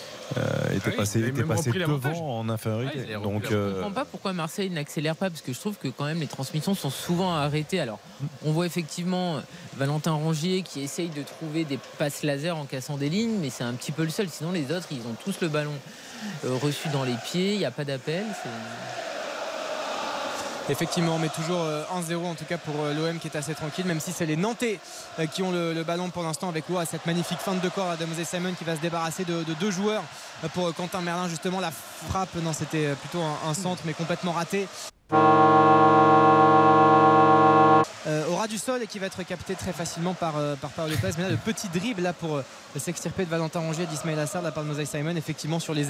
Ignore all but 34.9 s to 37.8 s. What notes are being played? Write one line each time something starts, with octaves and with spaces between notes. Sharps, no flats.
A2 D#3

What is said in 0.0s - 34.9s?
Euh, était ah passé, était passé devant en infériorité. Donc, je ne euh, comprends pas pourquoi Marseille n'accélère pas parce que je trouve que quand même les transmissions sont souvent arrêtées. Alors, on voit effectivement Valentin Rongier qui essaye de trouver des passes laser en cassant des lignes, mais c'est un petit peu le seul. Sinon, les autres, ils ont tous le ballon euh, reçu dans les pieds. Il n'y a pas d'appel. Effectivement, mais toujours 1-0 euh, en tout cas pour euh, l'OM qui est assez tranquille, même si c'est les Nantais euh, qui ont le, ballon pour l'instant avec à cette magnifique fin de corps de Moses Simon qui va se débarrasser de, deux joueurs pour Quentin Merlin. Justement, la frappe, non, c'était plutôt un, centre, mais complètement raté